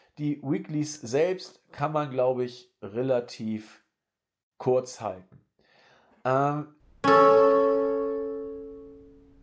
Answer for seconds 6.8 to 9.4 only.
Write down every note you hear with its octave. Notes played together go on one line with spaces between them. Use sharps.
C#4 A4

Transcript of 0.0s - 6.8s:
Die Weeklies selbst kann man, glaube ich, relativ kurz halten. Ähm,